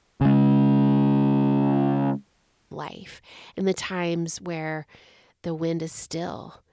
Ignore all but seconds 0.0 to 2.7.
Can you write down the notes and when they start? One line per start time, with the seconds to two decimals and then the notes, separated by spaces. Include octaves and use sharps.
0.21 C#3 G#3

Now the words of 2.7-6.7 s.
life, in the times where the wind is still